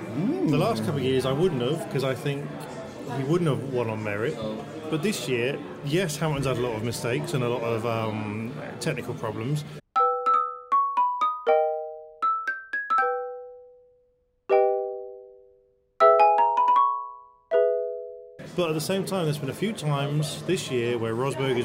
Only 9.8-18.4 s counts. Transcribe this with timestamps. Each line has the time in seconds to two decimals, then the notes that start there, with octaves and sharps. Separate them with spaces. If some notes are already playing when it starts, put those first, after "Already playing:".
9.96 B4 G5 E6
10.26 E6
10.34 D#6
10.72 C#6
10.97 B5
11.21 D#6
11.47 A#4 D#5 G5
12.22 E6
12.47 G6
12.73 G#6
12.90 E6
12.98 B4 G5 G6
14.50 G4 B4 D#5 G5
16.00 G#4 B4 E5 G5 E6
16.20 G#5
16.38 A#5
16.57 B5
16.68 B5
16.76 C#6
17.51 G#4 B4 E5